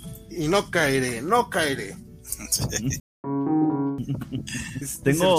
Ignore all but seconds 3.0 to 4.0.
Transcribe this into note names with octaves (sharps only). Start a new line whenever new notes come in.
C#3
D#3
D3
C#3